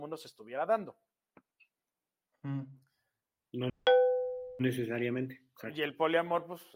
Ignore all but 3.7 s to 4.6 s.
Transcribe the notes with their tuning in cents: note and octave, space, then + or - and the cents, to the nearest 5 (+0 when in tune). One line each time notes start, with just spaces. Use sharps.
B4 +30 G5 +0